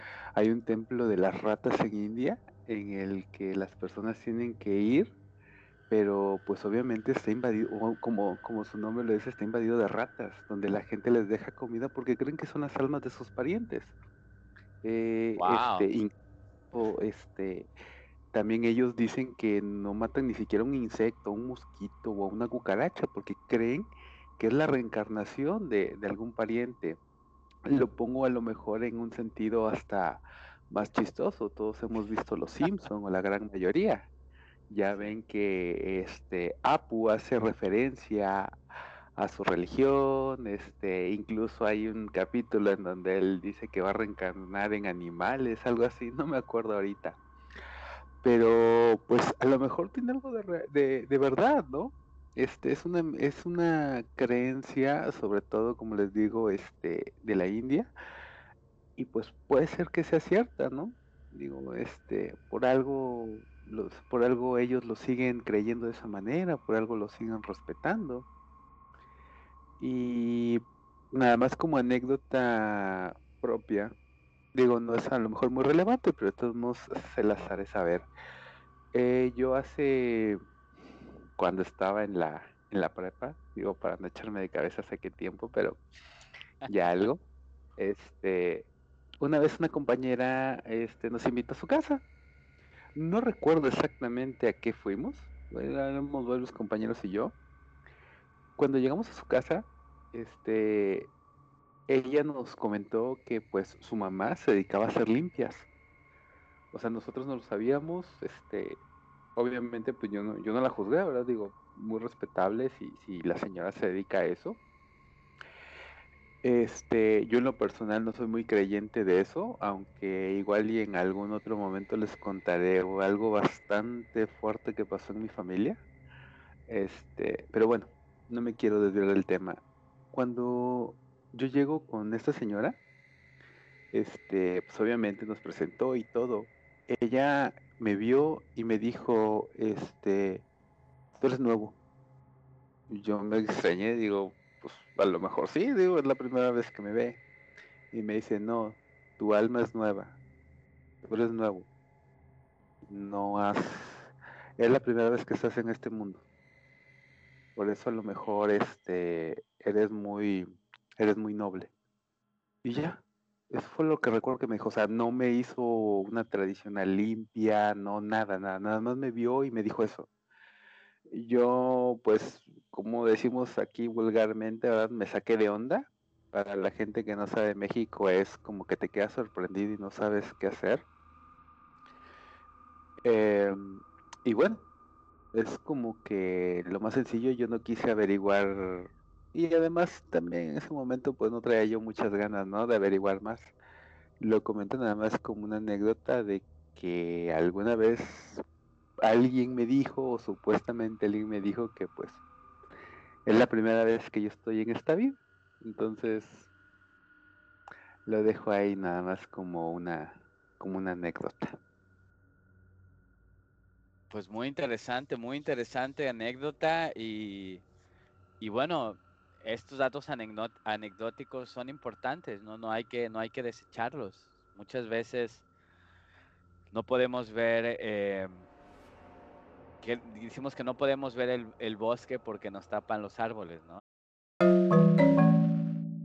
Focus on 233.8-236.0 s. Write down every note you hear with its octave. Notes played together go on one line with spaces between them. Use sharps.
F#3 F4 C5 D#5
E3 G3 B4
C#4 C#5 D5
E3 A3